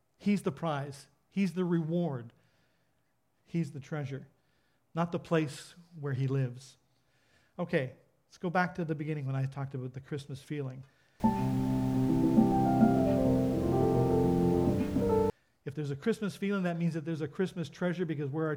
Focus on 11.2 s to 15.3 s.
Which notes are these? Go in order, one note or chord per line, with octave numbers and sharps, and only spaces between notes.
G3 A5
C3
C3
C3
C3
C3
E3
E3
G3
C3 G5
C3 F5
G3 F5
F2 E5
D5
C3
C5
C3 A#4
C3
F2 E4
F4
C3
G4
F2 A4
C3 A#4
F2 A4
F3
F3
F2
G2
G2
G2
A#4
A4